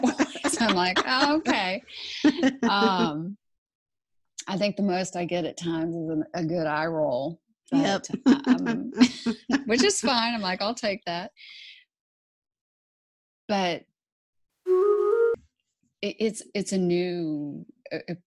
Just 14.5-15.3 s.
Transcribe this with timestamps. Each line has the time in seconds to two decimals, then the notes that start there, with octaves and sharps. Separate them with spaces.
14.67 F#4
14.82 G#4
14.97 G#4
15.12 A#4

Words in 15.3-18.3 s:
it, it's it's a new.